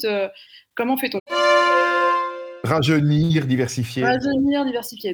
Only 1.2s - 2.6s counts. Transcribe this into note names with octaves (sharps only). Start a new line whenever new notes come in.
F4 D5
C5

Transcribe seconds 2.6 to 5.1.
Rajeunir, diversifier. Rajeunir, diversifier.